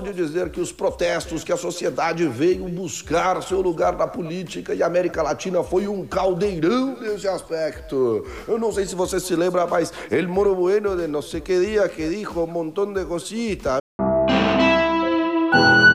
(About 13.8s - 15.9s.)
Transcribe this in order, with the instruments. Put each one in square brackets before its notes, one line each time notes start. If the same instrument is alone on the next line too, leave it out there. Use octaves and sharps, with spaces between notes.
[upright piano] C2
[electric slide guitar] G3 A3 C4
E4
[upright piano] C5
[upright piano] E1 E2 G5 [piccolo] F#6